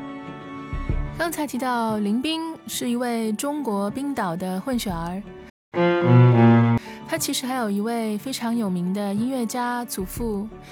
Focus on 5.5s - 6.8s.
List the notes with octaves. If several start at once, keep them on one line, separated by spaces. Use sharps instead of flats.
F3
B2
A#2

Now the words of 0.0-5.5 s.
刚才提到林冰是一位中国冰岛的混血儿，